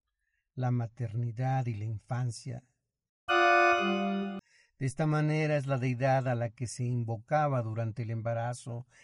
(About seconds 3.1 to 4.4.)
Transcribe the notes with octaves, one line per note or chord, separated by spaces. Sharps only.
F4 D5 F5 F#5 D#6 F#6
G3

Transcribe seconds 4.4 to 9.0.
De esta manera es la deidad a la que se invocaba durante el embarazo,